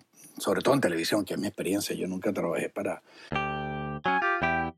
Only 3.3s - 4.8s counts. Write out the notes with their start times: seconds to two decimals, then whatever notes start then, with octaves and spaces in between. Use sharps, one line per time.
3.32 D2 G4
4.06 F#3 C#4 G#5
4.22 F4 G4
4.42 E2 E4 G4 G5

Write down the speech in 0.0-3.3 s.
sobre todo en televisión, que es mi experiencia, yo nunca trabajé para